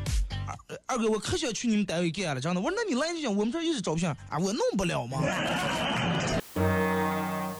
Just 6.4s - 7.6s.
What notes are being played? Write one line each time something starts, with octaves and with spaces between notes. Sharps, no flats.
F#2 D#3